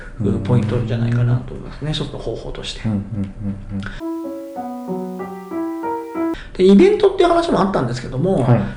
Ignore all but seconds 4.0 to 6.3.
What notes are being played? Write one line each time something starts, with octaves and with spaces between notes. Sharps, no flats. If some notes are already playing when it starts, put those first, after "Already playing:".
Already playing: E4
C#4
B3
F#3
G4
E4
A#4
E4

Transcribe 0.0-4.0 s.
うんポイントじゃないかなと思いますね、一つの方法として。うんうんうん